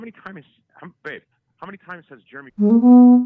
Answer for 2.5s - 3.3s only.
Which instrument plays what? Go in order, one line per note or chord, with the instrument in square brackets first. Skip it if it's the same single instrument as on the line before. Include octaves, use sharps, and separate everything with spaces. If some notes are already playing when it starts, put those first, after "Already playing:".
[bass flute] G#3
A#3
B3